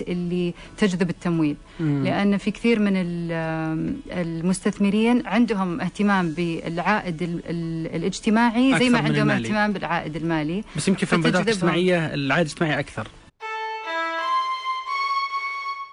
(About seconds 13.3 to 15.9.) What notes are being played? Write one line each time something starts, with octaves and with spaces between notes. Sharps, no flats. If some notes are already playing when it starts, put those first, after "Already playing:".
A4
E4
C6
C#6
C#6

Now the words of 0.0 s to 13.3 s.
اللي تجذب التمويل. مم. لأن في كثير من المستثمرين عندهم اهتمام بالعائد الاجتماعي زي ما عندهم اهتمام بالعائد المالي. بس يمكن في المبادرات الاجتماعيه العائد الاجتماعي أكثر.